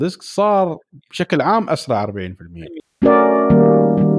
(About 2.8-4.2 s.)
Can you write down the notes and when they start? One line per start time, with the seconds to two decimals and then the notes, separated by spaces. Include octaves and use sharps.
3.02 A3 C#4 F#4 A#4 D5
3.50 D#3 G3 A#3
3.97 D#3 G3 A#3